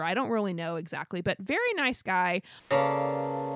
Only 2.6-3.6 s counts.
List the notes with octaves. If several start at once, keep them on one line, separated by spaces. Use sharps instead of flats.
C#3 A#3 A4 B4 C#5 D5